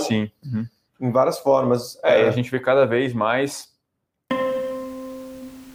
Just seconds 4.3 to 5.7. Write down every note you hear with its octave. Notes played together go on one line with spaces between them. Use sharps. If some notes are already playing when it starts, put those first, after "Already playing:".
C4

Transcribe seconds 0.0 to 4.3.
Sim. Uhum. Em várias formas. É, é, a gente vê cada vez mais,